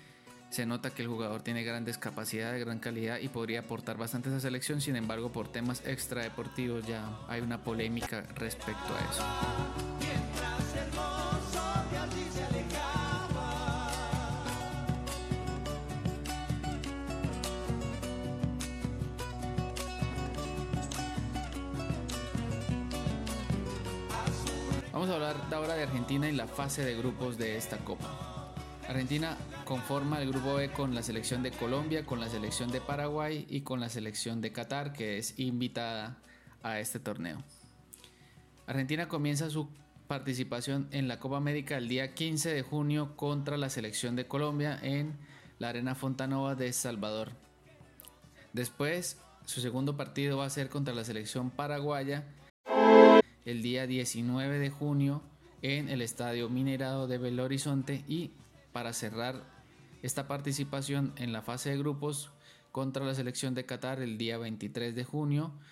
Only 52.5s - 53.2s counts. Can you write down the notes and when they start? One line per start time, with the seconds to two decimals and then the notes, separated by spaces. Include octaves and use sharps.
52.70 A3 C4 E4 G#4 C5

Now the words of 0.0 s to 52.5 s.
se nota que el jugador tiene grandes capacidades, gran calidad y podría aportar bastante a esa selección. Sin embargo, por temas extradeportivos ya hay una polémica respecto a eso. Hablar ahora de Argentina y la fase de grupos de esta Copa. Argentina conforma el grupo B con la selección de Colombia, con la selección de Paraguay y con la selección de Qatar, que es invitada a este torneo. Argentina comienza su participación en la Copa América el día 15 de junio contra la selección de Colombia en la Arena Fontanova de Salvador. Después, su segundo partido va a ser contra la selección paraguaya